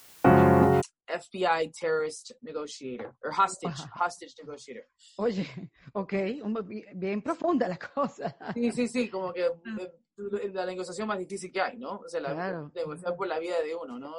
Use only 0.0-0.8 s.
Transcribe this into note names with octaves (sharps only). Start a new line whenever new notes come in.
F#2 C#3 F3 G#3 F#4
C#3 F#3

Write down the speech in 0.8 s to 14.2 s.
FBI Terrorist Negotiator, o Hostage, Hostage Negotiator. Oye, ok, bien profunda la cosa. Sí, sí, sí, como que eh, la negociación más difícil que hay, ¿no? O sea, la, negociar por la vida de uno, ¿no?